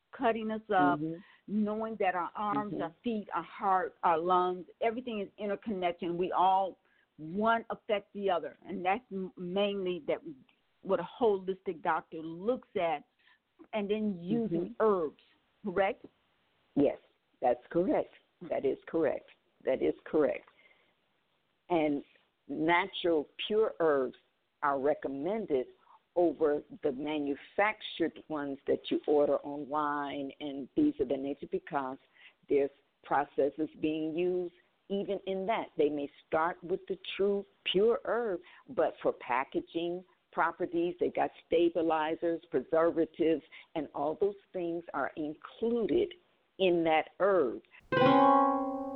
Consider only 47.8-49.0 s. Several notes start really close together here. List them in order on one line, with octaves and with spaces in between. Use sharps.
C5 B4 C4 C#4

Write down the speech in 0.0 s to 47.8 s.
cutting us up, mm-hmm. knowing that our arms, mm-hmm. our feet, our heart, our lungs, everything is interconnected. We all one affects the other, and that's mainly that what a holistic doctor looks at, and then using mm-hmm. herbs. Correct? Yes, that's correct. That is correct. That is correct. And natural pure herbs are recommended over the manufactured ones that you order online and these are the nature because there's processes being used even in that, they may start with the true pure herb, but for packaging properties, they got stabilizers, preservatives, and all those things are included in that herb.